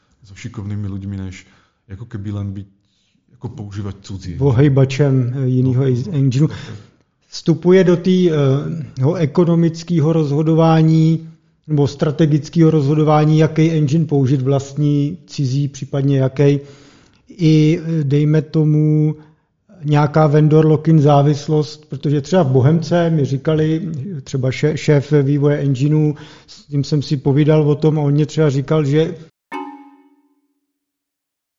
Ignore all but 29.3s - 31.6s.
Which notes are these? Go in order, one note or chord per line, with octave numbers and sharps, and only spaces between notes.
C#4 D4 F#4 G#5 A5